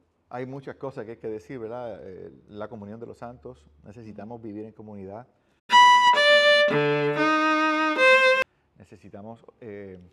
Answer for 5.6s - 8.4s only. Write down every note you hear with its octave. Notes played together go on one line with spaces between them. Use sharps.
B5
D5
D3
D#4
C5